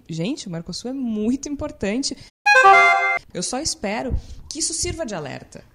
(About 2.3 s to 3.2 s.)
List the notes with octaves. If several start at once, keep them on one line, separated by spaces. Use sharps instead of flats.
G#5
C5
G4
F5